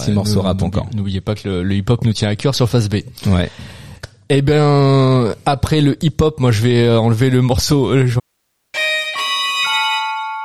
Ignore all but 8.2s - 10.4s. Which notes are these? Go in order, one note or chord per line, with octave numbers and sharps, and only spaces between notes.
D#5 D7
B5 C#6 D#6
A5 F6 C#7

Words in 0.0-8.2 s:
petit morceau rap encore. N'oubliez pas que le, le hip-hop nous tient à cœur sur Face B. Ouais. Eh bien, après le hip-hop, moi je vais euh, enlever le morceau, euh, je vais